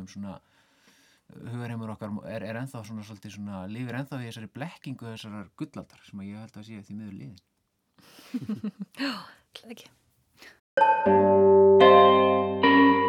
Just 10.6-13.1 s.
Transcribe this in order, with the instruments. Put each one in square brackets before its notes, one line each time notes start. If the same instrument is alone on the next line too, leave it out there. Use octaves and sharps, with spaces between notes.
[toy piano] C#5 A5
[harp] G2
[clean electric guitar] C4 C5 [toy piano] D#5 F5
[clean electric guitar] C#4 A#4 B5